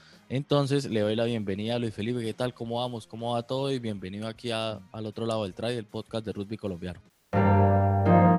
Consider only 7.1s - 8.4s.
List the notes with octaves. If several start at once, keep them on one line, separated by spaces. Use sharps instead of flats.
G2 G3 A#3 G4
F3 A#3 D#4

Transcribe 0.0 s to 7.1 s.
Entonces le doy la bienvenida a Luis Felipe, ¿qué tal? ¿Cómo vamos? ¿Cómo va todo? Y bienvenido aquí al otro lado del trail, el podcast de rugby colombiano.